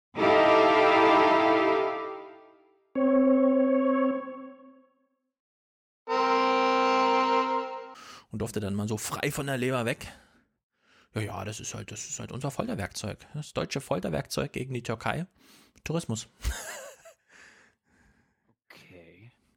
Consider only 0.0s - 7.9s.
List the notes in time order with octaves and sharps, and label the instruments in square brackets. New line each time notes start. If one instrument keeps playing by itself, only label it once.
[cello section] D#4 E4 G4 A4 D#5 F5
[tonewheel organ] C4 C#5
[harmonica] C4 A#4